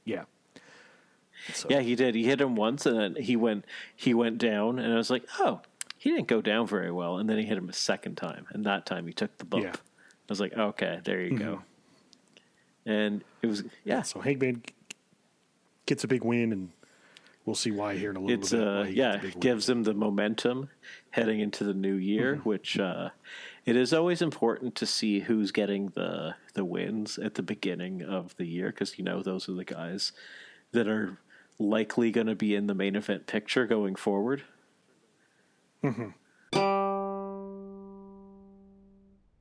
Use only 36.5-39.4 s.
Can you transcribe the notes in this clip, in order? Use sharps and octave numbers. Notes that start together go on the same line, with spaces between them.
G3 D6